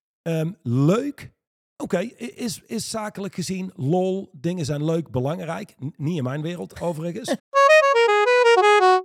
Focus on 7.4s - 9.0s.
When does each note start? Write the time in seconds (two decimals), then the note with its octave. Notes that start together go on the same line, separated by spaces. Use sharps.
7.55 C#5
7.69 D#5
7.82 C#5
7.95 A#4
8.08 G#4
8.26 B4
8.44 A#4
8.57 F#4
8.62 G#4
8.80 F#4